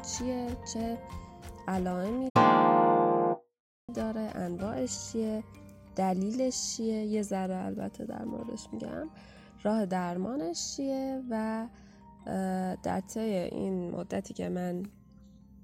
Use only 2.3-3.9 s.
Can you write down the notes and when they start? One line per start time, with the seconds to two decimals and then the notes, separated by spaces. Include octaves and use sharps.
2.36 D#3 F3 G#3 A#3 D4